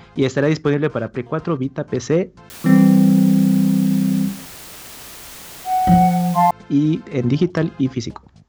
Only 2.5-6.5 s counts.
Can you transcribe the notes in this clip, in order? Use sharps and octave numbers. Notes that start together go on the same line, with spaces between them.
E3 G3 C4
F#5
F3
F5 A5 C6